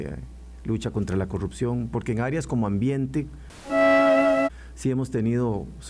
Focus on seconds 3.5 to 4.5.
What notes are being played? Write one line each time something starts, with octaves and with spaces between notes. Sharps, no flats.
C#4 E5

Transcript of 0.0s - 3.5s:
lucha contra la corrupción, porque en áreas como ambiente